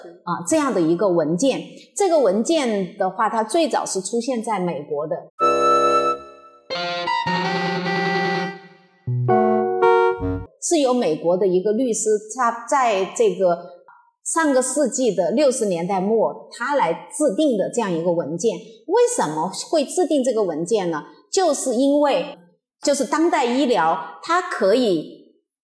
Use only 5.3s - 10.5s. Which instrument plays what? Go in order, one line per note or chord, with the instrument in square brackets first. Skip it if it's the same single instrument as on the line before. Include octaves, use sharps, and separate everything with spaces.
[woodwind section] C#2 D5 E6
[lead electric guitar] C5 F5
[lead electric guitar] A#5 [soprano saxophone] B5
[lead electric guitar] F3 F#3 [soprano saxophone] A#5
[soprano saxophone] G4
G4
[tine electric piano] B2
[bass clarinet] A3 [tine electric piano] F#4 A#4 F#5
[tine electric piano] F#4 [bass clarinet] A#4
[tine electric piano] A1 [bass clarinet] F#2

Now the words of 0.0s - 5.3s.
啊这样的一个文件。这个文件的话，它最早是出现在美国的，